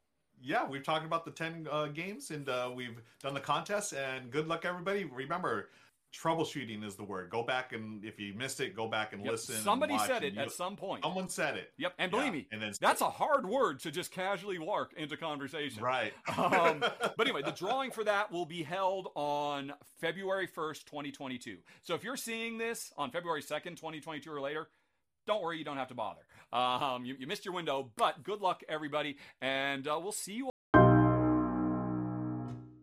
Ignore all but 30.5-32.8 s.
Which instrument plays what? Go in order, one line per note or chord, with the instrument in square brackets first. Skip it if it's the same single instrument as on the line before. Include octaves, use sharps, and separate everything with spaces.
[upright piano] B1 D#4 G4 F5 C6 G6